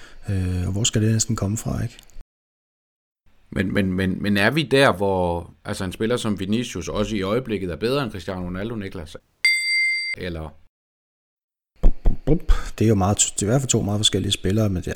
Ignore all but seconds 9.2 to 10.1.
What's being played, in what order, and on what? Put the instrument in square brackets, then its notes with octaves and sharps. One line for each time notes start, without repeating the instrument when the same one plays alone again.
[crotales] C7